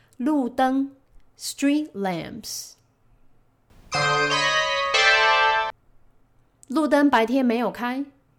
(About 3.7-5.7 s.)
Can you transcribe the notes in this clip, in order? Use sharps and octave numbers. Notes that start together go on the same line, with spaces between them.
D3 C5 C6 D#6 D7
C#5 D#5 B5 B6
A4 C5 D5 E5 G5 A5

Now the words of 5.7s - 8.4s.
路灯白天没有开。